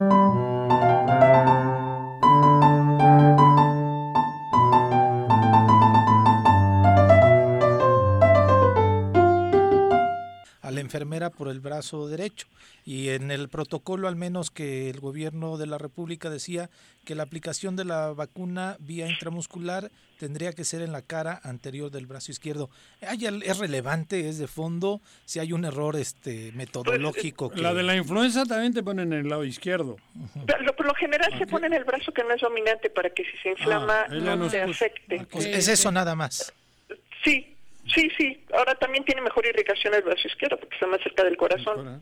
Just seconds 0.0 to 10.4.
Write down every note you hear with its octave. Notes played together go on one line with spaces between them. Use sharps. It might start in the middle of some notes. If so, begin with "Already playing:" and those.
Already playing: G3
B5
B2
A5
F5
G5
C3 F5
E5
A5
A5
D3 B5
B5
A5
D3 G5
G5
D3 B5
A5
A5
B2 B5
A5
G5
A2 A5
G5
A5
B5
A5
A5
A2 B5
A5
G2 A5
F5
D5
E5
B2 E5
D5
C5
G2
E5
D5
C5
B4
G2 A4
F4
G4
G4
F5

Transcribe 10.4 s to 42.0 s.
a la enfermera por el brazo derecho. Y en el protocolo al menos que el gobierno de la República decía que la aplicación de la vacuna vía intramuscular tendría que ser en la cara anterior del brazo izquierdo. ¿Es relevante, es de fondo, si hay un error este metodológico? Pues, la de la influenza también te ponen en el lado izquierdo. por lo general se pone en el brazo que no es dominante para que si se inflama ah, no se afecte. es eso nada más. Sí, Sí, sí. Ahora también tiene mejor irrigación el brazo izquierdo porque está más cerca del corazón.